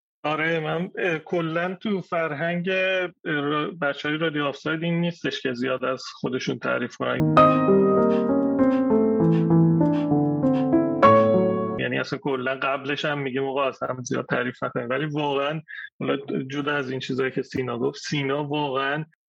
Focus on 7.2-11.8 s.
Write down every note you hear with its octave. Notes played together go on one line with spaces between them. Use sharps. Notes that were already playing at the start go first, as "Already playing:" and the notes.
Already playing: D#3 A#3
C4 D#5 D#6
G3
A#3
C#4
C4
A3
E3
E3
D4
D3
C4
E4
A2 C#5 C#6
F#3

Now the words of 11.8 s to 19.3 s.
یعنی اصلا کلا قبلش هم میگه موقع از هم زیاد تعریف نکنن ولی واقعا جدا از این چیزایی که سینا گفت سینا واقعا